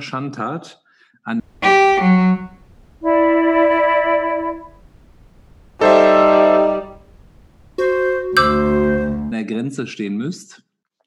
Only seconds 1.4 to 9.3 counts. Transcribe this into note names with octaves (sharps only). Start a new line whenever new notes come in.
G4
F#3
E4 D5
G3 D#4 A4 C5 E5
F#4 C5
D2 C5 D6 E6 G6